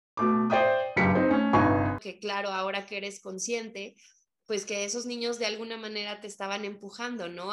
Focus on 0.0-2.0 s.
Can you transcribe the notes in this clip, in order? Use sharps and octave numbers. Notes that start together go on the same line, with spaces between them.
B2 A3 D6
C5 D5 E5 G5 D#6
F#1 G2 G4 B6 C#7
C4 D#4
A3 C#4
G1 G2 C3 D#4 G#5 C#6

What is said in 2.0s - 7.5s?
que, claro, ahora que eres consciente, pues que esos niños de alguna manera te estaban empujando, ¿no?